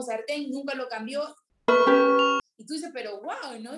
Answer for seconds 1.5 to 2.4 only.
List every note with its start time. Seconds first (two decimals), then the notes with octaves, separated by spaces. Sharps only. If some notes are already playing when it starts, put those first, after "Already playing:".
1.68 B4 E5 B5 C#6 F6
1.86 C#4 G4 B4
2.19 F7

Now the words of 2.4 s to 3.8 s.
y tú dices, pero wow, ¿no?